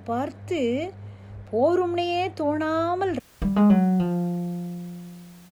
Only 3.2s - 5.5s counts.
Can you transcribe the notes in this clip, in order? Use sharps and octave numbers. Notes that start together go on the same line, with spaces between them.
G3
G#3
F#3
F3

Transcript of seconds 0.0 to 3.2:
பார்த்து போரும்னே தோணாமல்